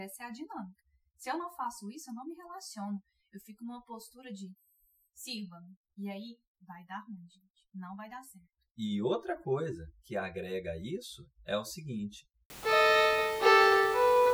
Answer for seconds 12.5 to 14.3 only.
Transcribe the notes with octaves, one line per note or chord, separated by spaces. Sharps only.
A4 D#5
G4 A4
B4